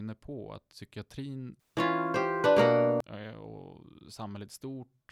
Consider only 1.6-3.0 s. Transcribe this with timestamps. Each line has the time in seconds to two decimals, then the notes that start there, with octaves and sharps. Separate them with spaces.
1.77 E3 C#4 F4
2.14 G4 C5
2.44 D4 B4
2.56 B2 A#3 A#4 F#5